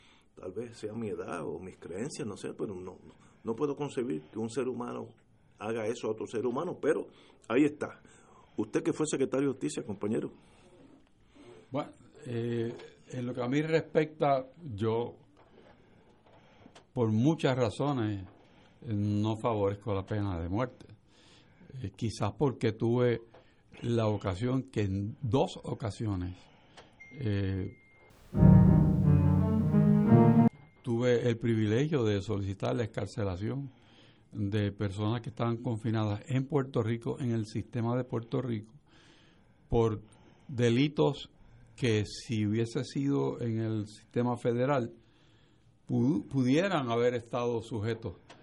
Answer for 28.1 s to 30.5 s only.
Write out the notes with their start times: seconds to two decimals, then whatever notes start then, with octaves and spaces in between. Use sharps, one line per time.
28.34 F#1 C2 G#2 C3 D#3 F#3
28.70 G2
29.04 F#2 D3
29.37 A3
29.67 D#3 G#3
30.04 A#2 D3 D#3 A3 A#3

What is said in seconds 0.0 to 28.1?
tal vez sea mi edad o mis creencias, no sé, pero no, no puedo concebir que un ser humano haga eso a otro ser humano, pero ahí está. Usted que fue secretario de Justicia, compañero. Bueno, eh, en lo que a mí respecta, yo, por muchas razones, no favorezco la pena de muerte. Eh, quizás porque tuve la ocasión que en dos ocasiones eh,